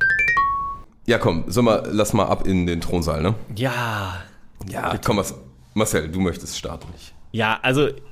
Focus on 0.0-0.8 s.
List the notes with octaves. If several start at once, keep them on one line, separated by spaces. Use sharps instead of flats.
G6
A6
D7
A#6
C#6